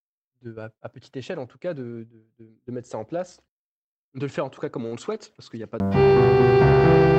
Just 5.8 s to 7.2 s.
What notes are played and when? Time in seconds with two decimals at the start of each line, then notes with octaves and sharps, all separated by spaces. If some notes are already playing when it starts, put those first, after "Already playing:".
Already playing: G2
5.94 C#2 G4
6.16 B2
6.39 B2
6.61 C#2
6.84 E3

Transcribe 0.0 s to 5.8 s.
de à, à petite échelle en tout cas, de, de- de- mettre ça en place, de le faire en tout cas comme on le souhaite, parce qu'il n'y a pas